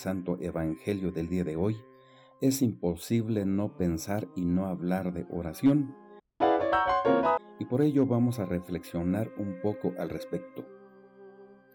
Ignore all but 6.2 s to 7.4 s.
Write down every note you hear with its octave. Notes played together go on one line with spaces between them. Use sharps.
E4 G#4 B4 D5 F5 F#5
E4 C#5 D5
F#5 A#5 C#6 E6 G6
C#5 F#5 C6
E3 A#3 C4 F4 A#4 C#5
B4 E5 G#5 A#5 B5 D#6